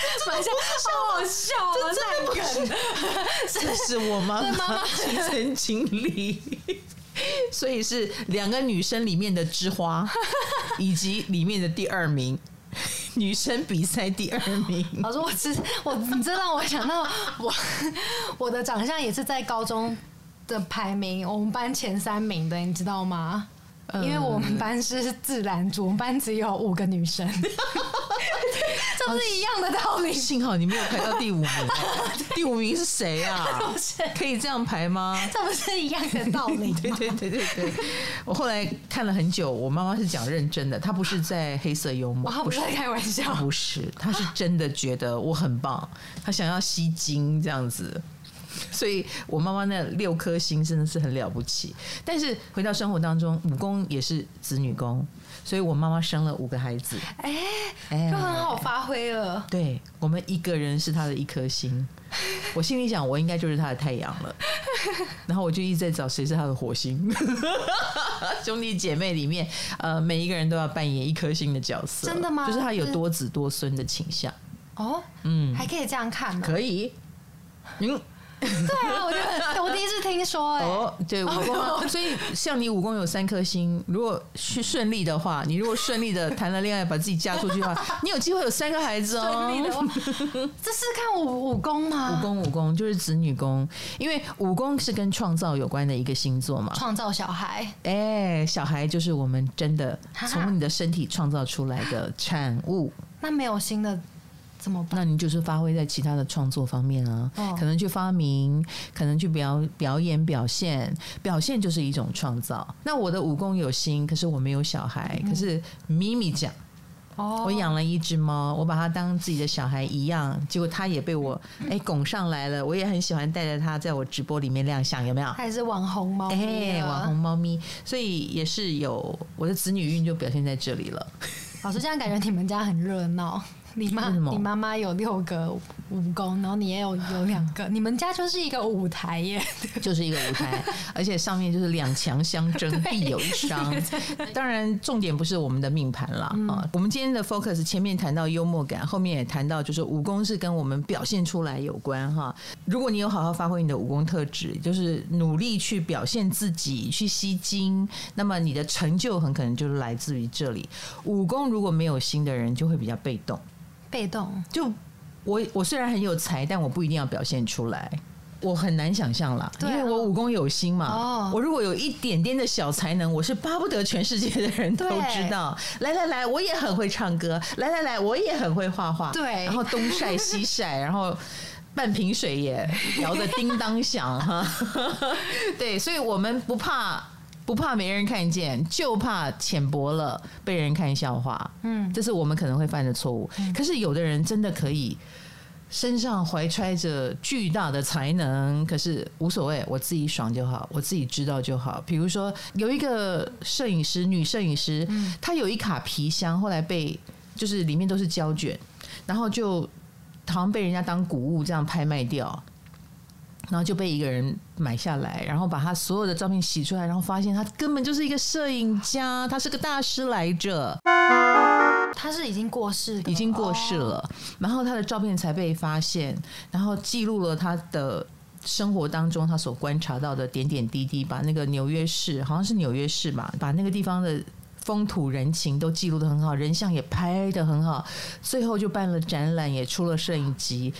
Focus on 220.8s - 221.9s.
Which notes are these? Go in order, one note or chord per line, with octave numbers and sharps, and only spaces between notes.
F4 F#5
B3 F5
D4 G#4
F#4 A#4